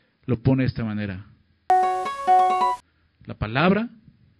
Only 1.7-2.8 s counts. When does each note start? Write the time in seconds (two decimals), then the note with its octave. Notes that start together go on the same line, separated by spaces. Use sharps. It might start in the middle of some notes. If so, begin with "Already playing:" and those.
Already playing: F#4
1.83 C#5
2.05 C#5 C#6
2.27 F#4
2.39 C#6
2.50 C#5
2.61 B5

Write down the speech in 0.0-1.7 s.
lo pone de esta manera.